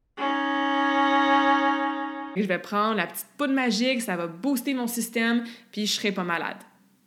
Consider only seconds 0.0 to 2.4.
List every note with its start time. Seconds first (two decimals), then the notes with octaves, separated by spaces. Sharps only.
0.17 C#4 D#4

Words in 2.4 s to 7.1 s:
que je vais prendre la petite poudre magique, ça va booster mon système, puis je serai pas malade.